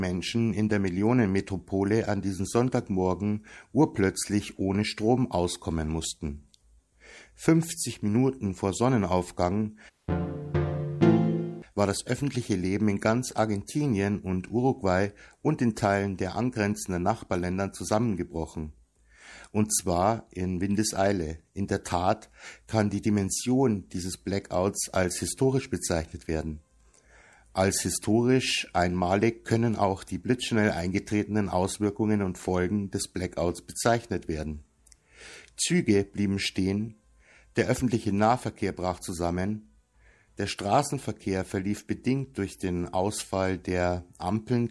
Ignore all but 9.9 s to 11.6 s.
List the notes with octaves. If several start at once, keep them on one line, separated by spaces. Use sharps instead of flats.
F2 D3 F3
F2 D3 F3
A2 E3 A3 C4 F4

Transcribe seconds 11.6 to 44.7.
war das öffentliche Leben in ganz Argentinien und Uruguay und in Teilen der angrenzenden Nachbarländern zusammengebrochen. Und zwar in Windeseile. In der Tat kann die Dimension dieses Blackouts als historisch bezeichnet werden. Als historisch einmalig können auch die blitzschnell eingetretenen Auswirkungen und Folgen des Blackouts bezeichnet werden. Züge blieben stehen, der öffentliche Nahverkehr brach zusammen, der Straßenverkehr verlief bedingt durch den Ausfall der Ampeln